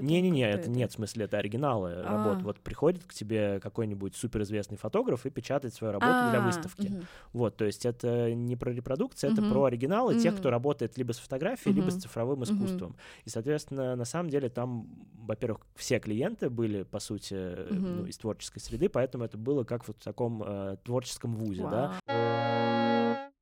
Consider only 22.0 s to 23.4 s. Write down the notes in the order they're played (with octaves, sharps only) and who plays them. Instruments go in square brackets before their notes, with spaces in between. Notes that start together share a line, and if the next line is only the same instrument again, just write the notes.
[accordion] A#2 [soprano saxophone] C#4